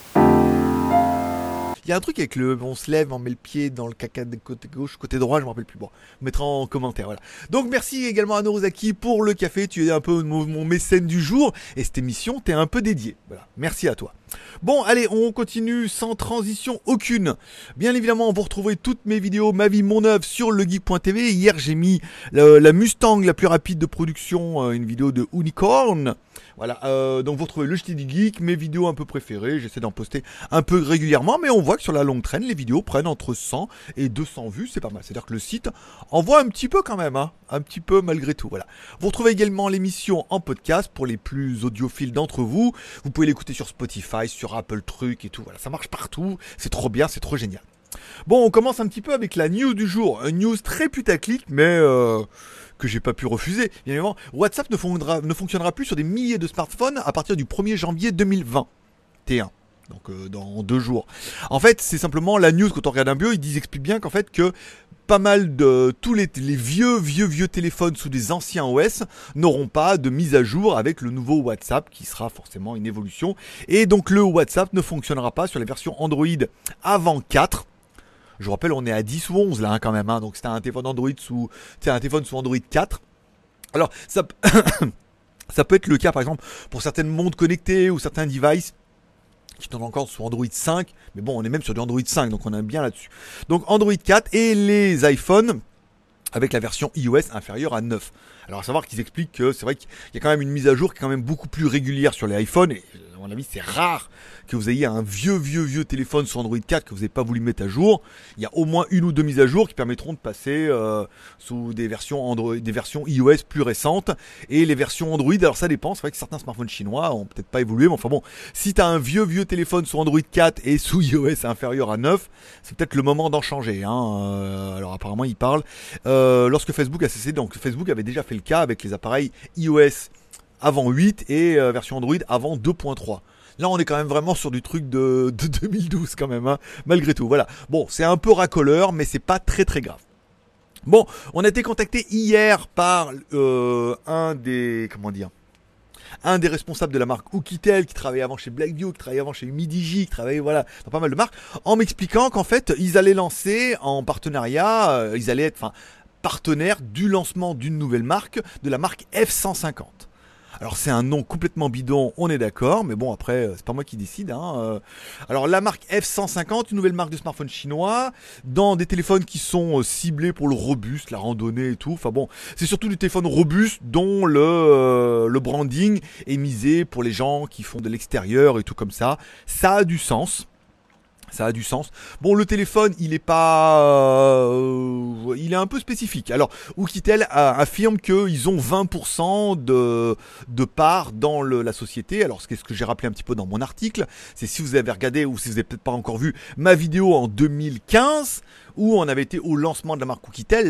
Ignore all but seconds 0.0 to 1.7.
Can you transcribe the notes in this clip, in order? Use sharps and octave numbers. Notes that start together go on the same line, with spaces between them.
F2 D3 A3 G4
F5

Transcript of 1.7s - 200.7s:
Il y a un truc avec le. On se lève, on met le pied dans le caca de côté gauche, côté droit, je me rappelle plus. Bon, on mettra en commentaire. Voilà. Donc merci également à Norozaki pour le café. Tu es un peu mon, mécène du jour et cette émission t'es un peu dédiée. Voilà. Merci à toi. Bon, allez, on continue sans transition aucune. Bien évidemment, vous retrouvez toutes mes vidéos, ma vie, mon œuvre sur legeek.tv. Hier, j'ai mis la, la, Mustang la plus rapide de production, euh, une vidéo de Unicorn. Voilà, euh, donc vous retrouvez le JT du Geek, mes vidéos un peu préférées, j'essaie d'en poster un peu régulièrement, mais on voit que sur la longue traîne, les vidéos prennent entre 100 et 200 vues, c'est pas mal. C'est-à-dire que le site envoie un petit peu quand même, hein, un petit peu malgré tout, voilà. Vous retrouvez également l'émission en podcast pour les plus audiophiles d'entre vous. Vous pouvez l'écouter sur Spotify, sur Apple Truc et tout, voilà, ça marche partout, c'est trop bien, c'est trop génial. Bon, on commence un petit peu avec la news du jour, une news très putaclic, mais... Euh que j'ai pas pu refuser. Bien évidemment, WhatsApp ne fonctionnera, ne fonctionnera plus sur des milliers de smartphones à partir du 1er janvier 2021. Donc euh, dans deux jours. En fait, c'est simplement la news quand on regarde un bio, ils disent expliquent bien qu'en fait que pas mal de tous les, les, vieux vieux vieux téléphones sous des anciens OS n'auront pas de mise à jour avec le nouveau WhatsApp qui sera forcément une évolution et donc le WhatsApp ne fonctionnera pas sur les versions Android avant 4 je vous rappelle, on est à 10 ou 11 là hein, quand même. Hein, donc c'était un téléphone Android sous, un téléphone sous Android 4. Alors ça, ça peut être le cas par exemple pour certaines montres connectées ou certains devices qui tournent encore sous Android 5. Mais bon, on est même sur du Android 5, donc on est bien là-dessus. Donc Android 4 et les iPhones avec la version iOS inférieure à 9. Alors à savoir qu'ils expliquent que c'est vrai qu'il y a quand même une mise à jour qui est quand même beaucoup plus régulière sur les iPhones. Et à mon avis, c'est rare que vous ayez un vieux, vieux, vieux téléphone sur Android 4 que vous n'avez pas voulu mettre à jour. Il y a au moins une ou deux mises à jour qui permettront de passer euh, sous des versions Android, iOS plus récentes. Et les versions Android, alors ça dépend. C'est vrai que certains smartphones chinois ont peut-être pas évolué, mais enfin bon, si tu as un vieux, vieux téléphone sur Android 4 et sous iOS inférieur à 9, c'est peut-être le moment d'en changer. Hein. Euh, alors apparemment, il parle. Euh, lorsque Facebook a cessé, donc Facebook avait déjà fait le cas avec les appareils iOS avant 8 et euh, version Android avant 2.3. Là, on est quand même vraiment sur du truc de, de 2012 quand même, hein, malgré tout. Voilà. Bon, c'est un peu racoleur, mais c'est pas très très grave. Bon, on a été contacté hier par euh, un des comment dire un des responsables de la marque Oukitel qui travaillait avant chez Blackview, qui travaillait avant chez Midigi, qui travaillait voilà dans pas mal de marques, en m'expliquant qu'en fait ils allaient lancer en partenariat, euh, ils allaient être enfin partenaires du lancement d'une nouvelle marque, de la marque F150. Alors c'est un nom complètement bidon, on est d'accord, mais bon après euh, c'est pas moi qui décide. Hein. Euh. Alors la marque F150, une nouvelle marque de smartphone chinois, dans des téléphones qui sont euh, ciblés pour le robuste, la randonnée et tout. Enfin bon, c'est surtout du téléphone robuste dont le, le branding est misé pour les gens qui font de l'extérieur et tout comme ça. Ça a du sens. Ça a du sens. Bon, le téléphone, il est pas, euh, il est un peu spécifique. Alors, Oukitel affirme qu'ils ont 20% de de part dans le, la société. Alors, ce, ce que j'ai rappelé un petit peu dans mon article, c'est si vous avez regardé ou si vous avez peut-être pas encore vu ma vidéo en 2015 où on avait été au lancement de la marque Oukitel.